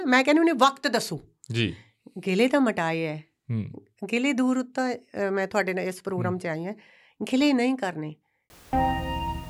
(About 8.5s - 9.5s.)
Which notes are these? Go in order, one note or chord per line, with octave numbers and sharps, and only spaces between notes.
D1 A#1 E3 C4 D#5 A#5